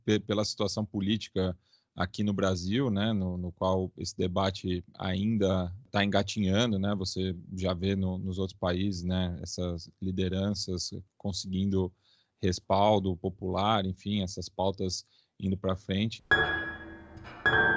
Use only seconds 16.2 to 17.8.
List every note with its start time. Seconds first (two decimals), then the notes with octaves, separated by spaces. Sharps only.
16.31 G#6
17.46 G#6
17.53 G6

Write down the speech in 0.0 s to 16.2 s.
pela situação política aqui no Brasil, né, no, no qual esse debate ainda está engatinhando, né, você já vê no, nos outros países, né, essas lideranças conseguindo respaldo popular, enfim, essas pautas indo para frente.